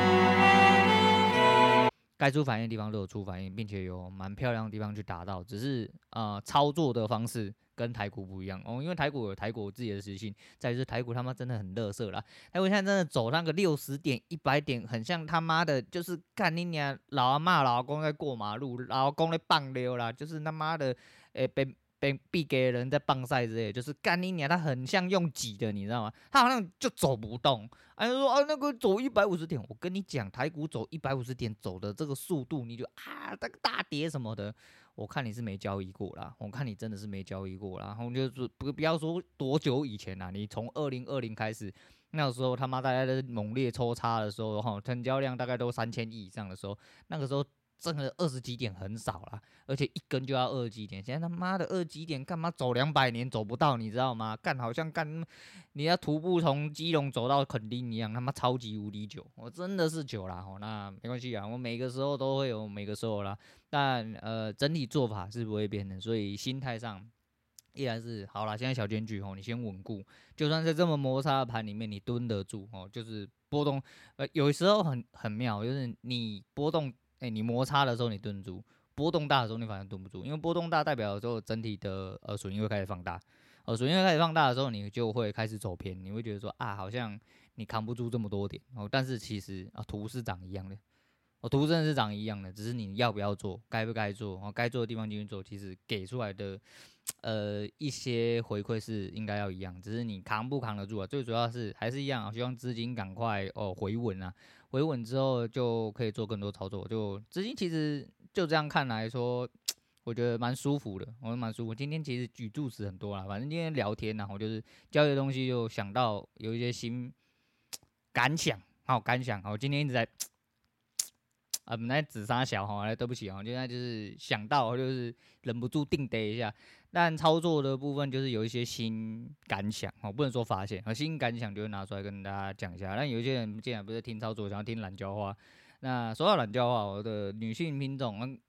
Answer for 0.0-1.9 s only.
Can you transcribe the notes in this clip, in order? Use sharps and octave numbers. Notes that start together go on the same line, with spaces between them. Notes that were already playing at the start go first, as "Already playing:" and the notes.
Already playing: G2 F#3 B3 F#4
G4
A4
B2 A3 B4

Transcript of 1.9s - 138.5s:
该出反应的地方都有出反应，并且有蛮漂亮的地方去达到，只是啊、呃、操作的方式跟台股不一样哦，因为台股有台股自己的实性，再就是台股他妈真的很乐色啦，台股现在真的走那个六十点、一百点，很像他妈的，就是看你娘老阿妈老公在过马路，老公在棒溜啦，就是他妈的诶、被。被逼给人在棒赛之类，就是干你娘，他很像用挤的，你知道吗？他好像就走不动。哎，说啊，那个走一百五十点，我跟你讲，台股走一百五十点走的这个速度，你就啊，那个大跌什么的，我看你是没交易过啦，我看你真的是没交易过啦。然后就是不不要说多久以前啦，你从二零二零开始，那个时候他妈大家的猛烈抽插的时候，哈，成交量大概都三千亿以上的时候，那个时候。挣了二十几点很少啦，而且一根就要二十几点。现在他妈的二十几点干嘛走两百年走不到，你知道吗？干好像干你要徒步从基隆走到垦丁一样，他妈超级无敌久，我真的是久啦。哦那没关系啊，我每个时候都会有每个时候啦。但呃，整体做法是不会变的，所以心态上依然是好啦。现在小间距哦，你先稳固，就算在这么摩擦的盘里面，你蹲得住哦，就是波动呃，有时候很很妙，就是你波动。哎、你摩擦的时候你蹲住，波动大的时候你反而蹲不住，因为波动大代表的时候整体的呃损益会开始放大，呃损益会开始放大的时候，你就会开始走偏，你会觉得说啊，好像你扛不住这么多点哦，但是其实啊图是长一样的。我图真的是长一样的，只是你要不要做，该不该做，哦，该做的地方进去做，其实给出来的，呃，一些回馈是应该要一样，只是你扛不扛得住啊？最主要是还是一样啊，希望资金赶快哦回稳啊，回稳之后就可以做更多操作。就资金其实就这样看来说，我觉得蛮舒服的，我蛮舒服。今天其实举助词很多啦，反正今天聊天然后就是交易的东西，就想到有一些新感想，好感想，好，今天一直在。啊，本来紫砂小哈，来对不起啊，现在就是想到就是忍不住定得一下，但操作的部分就是有一些新感想哦，不能说发现啊，新感想就会拿出来跟大家讲一下。但有些人竟然不是听操作，想要听懒叫话，那说到懒叫话，我的女性听众。